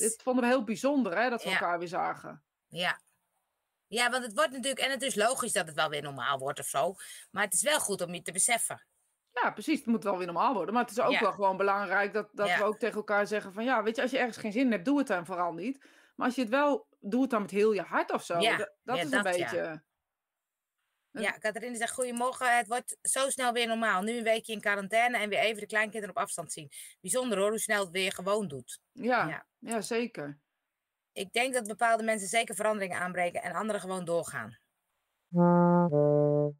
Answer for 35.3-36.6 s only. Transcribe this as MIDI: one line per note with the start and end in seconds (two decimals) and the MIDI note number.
35.33 35.90 53
35.91 36.46 50